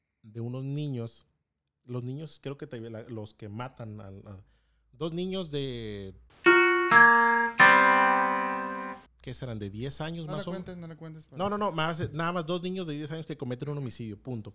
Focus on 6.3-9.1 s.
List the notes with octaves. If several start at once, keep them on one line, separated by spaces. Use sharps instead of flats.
F4 F#4 F6
A#3 E6 G#6
G3 B3 C4 A6